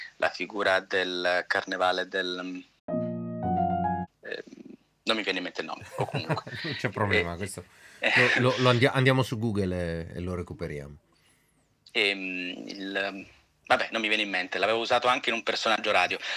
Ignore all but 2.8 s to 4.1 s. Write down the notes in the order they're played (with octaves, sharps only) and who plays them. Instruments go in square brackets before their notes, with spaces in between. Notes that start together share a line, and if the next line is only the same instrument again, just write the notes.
[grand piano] A#2 F3 D#5
F#2 F3 F#5
F5
F5
G#5